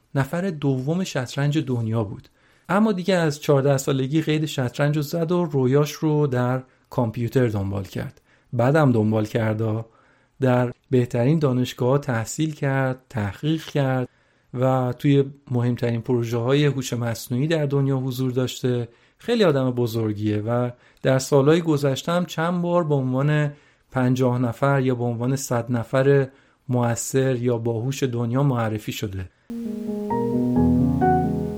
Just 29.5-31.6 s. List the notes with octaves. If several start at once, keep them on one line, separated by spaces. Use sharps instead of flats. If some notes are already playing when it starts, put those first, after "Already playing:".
Already playing: A#3
G#3
G#3
B2 A#4 A#5
B2
E2 G#4 G#5
C#3
E2 F#4 F#5
G#3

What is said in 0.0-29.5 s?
نفر دوم شطرنج دنیا بود. اما دیگه از 14 سالگی قید شطرنج رو زد و رویاش رو در کامپیوتر دنبال کرد. بعدم دنبال کرد در بهترین دانشگاه تحصیل کرد تحقیق کرد و توی مهمترین پروژه های هوش مصنوعی در دنیا حضور داشته. خیلی آدم بزرگیه و در سالهای گذشته هم چند بار به عنوان پنجاه نفر یا به عنوان صد نفر موثر یا باهوش دنیا معرفی شده.